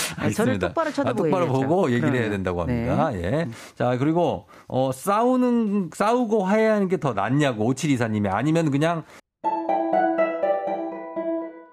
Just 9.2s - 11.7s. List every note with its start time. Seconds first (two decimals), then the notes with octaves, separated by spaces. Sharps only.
9.44 E4 A5
9.69 E4 G5
9.92 E4 F#5
10.18 B4 E5
10.42 G4 D5
10.67 E4 G5
10.92 B4
11.16 E4
11.41 B4